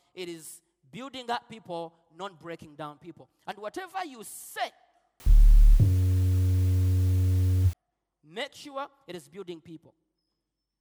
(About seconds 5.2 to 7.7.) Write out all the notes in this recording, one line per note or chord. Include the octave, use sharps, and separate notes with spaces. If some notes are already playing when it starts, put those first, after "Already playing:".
D1
F#2